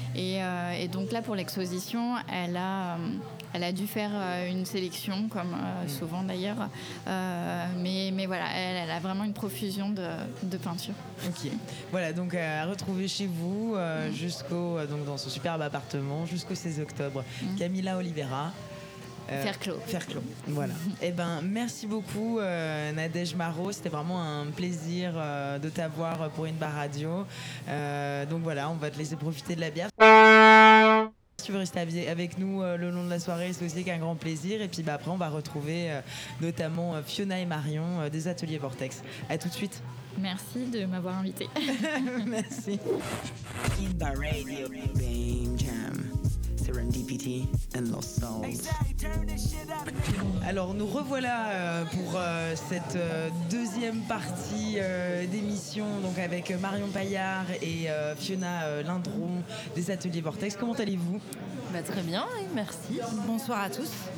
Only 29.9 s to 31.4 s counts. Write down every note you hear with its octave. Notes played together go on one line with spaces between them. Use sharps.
A3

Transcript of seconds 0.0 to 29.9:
Et, et, donc là, pour l'exposition, elle a, elle a dû faire euh, une sélection, comme euh, mm. souvent d'ailleurs. Euh, mais, mais voilà, elle, a vraiment une profusion de, de peinture. Ok. Voilà, donc à retrouver chez vous mm. jusqu'au donc dans ce superbe appartement jusqu'au 16 octobre. Mm. Camila Oliveira. Euh, faire clos. Faire clos. Voilà. eh ben, merci beaucoup, euh, Nadège Marot. C'était vraiment un plaisir euh, de t'avoir pour une barre radio. donc voilà, on va te laisser profiter de la bière.